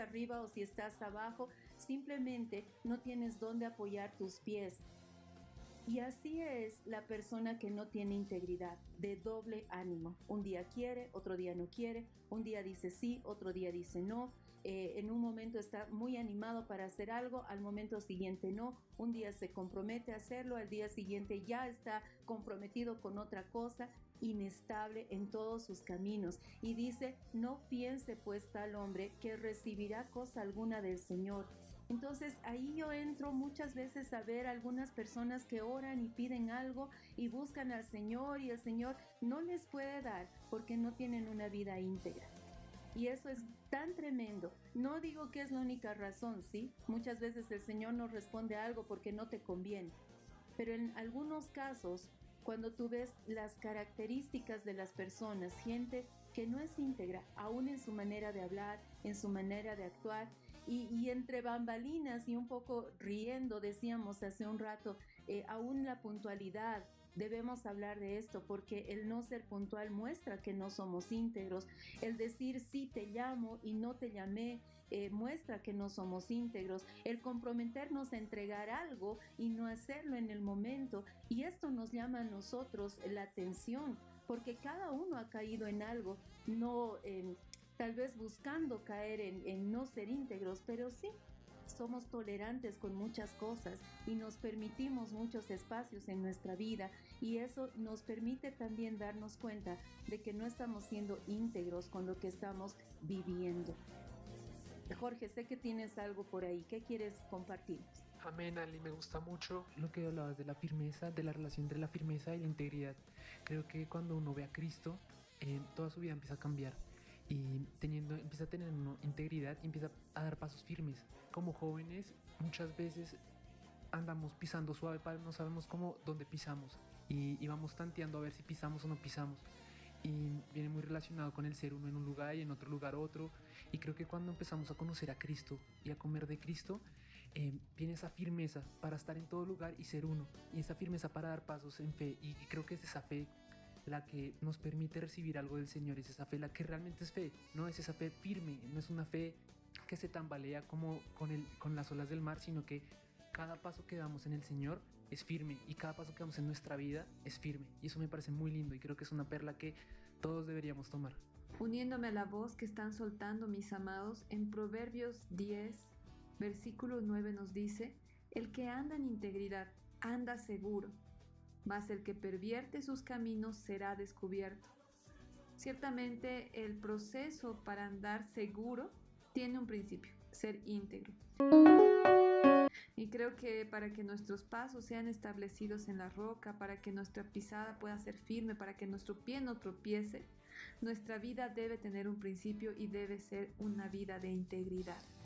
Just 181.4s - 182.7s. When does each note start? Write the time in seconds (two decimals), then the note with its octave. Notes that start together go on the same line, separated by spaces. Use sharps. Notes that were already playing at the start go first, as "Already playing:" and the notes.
Already playing: C#4
181.52 D#4
181.66 F#4
181.79 G#4
182.05 F#4 D5
182.44 C#4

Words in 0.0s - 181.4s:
arriba o si estás abajo, simplemente no tienes dónde apoyar tus pies. Y así es la persona que no tiene integridad, de doble ánimo. Un día quiere, otro día no quiere, un día dice sí, otro día dice no. Eh, en un momento está muy animado para hacer algo, al momento siguiente no. Un día se compromete a hacerlo, al día siguiente ya está comprometido con otra cosa inestable en todos sus caminos. Y dice, no piense pues tal hombre que recibirá cosa alguna del Señor. Entonces ahí yo entro muchas veces a ver algunas personas que oran y piden algo y buscan al Señor y el Señor no les puede dar porque no tienen una vida íntegra. Y eso es tan tremendo. No digo que es la única razón, ¿sí? Muchas veces el Señor no responde algo porque no te conviene. Pero en algunos casos cuando tú ves las características de las personas, gente que no es íntegra, aún en su manera de hablar, en su manera de actuar, y, entre bambalinas y un poco riendo, decíamos hace un rato, eh, aún la puntualidad, debemos hablar de esto porque el no ser puntual muestra que no somos íntegros. El decir sí te llamo y no te llamé eh, muestra que no somos íntegros. El comprometernos a entregar algo y no hacerlo en el momento. Y esto nos llama a nosotros la atención porque cada uno ha caído en algo, no tal vez buscando caer en no ser íntegros, pero sí somos tolerantes con muchas cosas y nos permitimos muchos espacios en nuestra vida y eso nos permite también darnos cuenta de que no estamos siendo íntegros con lo que estamos viviendo. Jorge, sé que tienes algo por ahí. ¿Qué quieres compartir? Amén, Ali, me gusta mucho lo que hablabas de la firmeza, de la relación entre la firmeza y la integridad. Creo que cuando uno ve a Cristo, eh, toda su vida empieza a cambiar y teniendo, empieza a tener una integridad y empieza a dar pasos firmes. Como jóvenes muchas veces andamos pisando suave para no sabemos cómo dónde pisamos y, y, vamos tanteando a ver si pisamos o no pisamos y viene muy relacionado con el ser uno en un lugar y en otro lugar otro. Y creo que cuando empezamos a conocer a Cristo y a comer de Cristo eh, viene esa firmeza para estar en todo lugar y ser uno. Y esa firmeza para dar pasos en fe. Y creo que es esa fe la que nos permite recibir algo del Señor, es esa fe la que realmente es fe, no es esa fe firme, no es una fe que se tambalea como con, el, con las olas del mar, sino que cada paso que damos en el Señor es firme y cada paso que damos en nuestra vida es firme. Y eso me parece muy lindo y creo que es una perla que todos deberíamos tomar. Uniéndome a la voz que están soltando mis amados, en Proverbios 10, versículo 9 nos dice, el que anda en integridad anda seguro, mas el que pervierte sus caminos será descubierto. Ciertamente el proceso para andar seguro tiene un principio, ser íntegro.